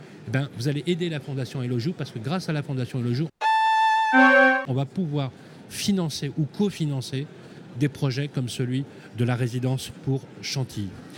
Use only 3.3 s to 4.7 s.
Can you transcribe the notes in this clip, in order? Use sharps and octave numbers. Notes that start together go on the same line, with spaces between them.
A5
C4 C#5 G5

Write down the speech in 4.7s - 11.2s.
on va pouvoir financer ou cofinancer des projets comme celui de la résidence pour Chantilly.